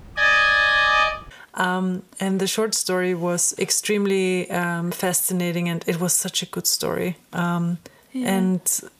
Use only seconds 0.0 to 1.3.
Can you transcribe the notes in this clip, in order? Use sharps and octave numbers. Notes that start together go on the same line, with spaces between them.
D5 D#5 G#5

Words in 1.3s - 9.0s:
Um, and the short story was extremely um, fascinating, and it was such a good story. Um, And